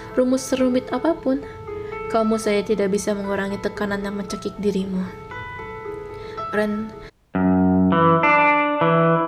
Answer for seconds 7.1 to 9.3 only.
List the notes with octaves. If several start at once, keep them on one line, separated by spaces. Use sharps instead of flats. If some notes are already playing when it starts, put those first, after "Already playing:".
F#2
E3
D4
E3